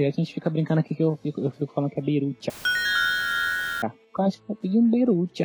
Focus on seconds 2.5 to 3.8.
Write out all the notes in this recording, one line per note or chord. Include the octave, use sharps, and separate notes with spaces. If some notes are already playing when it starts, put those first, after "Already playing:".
F#6
A#6
G#6
F6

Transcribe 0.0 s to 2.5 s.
E a gente fica brincando aqui que eu fico, eu fico falando que é Beirute.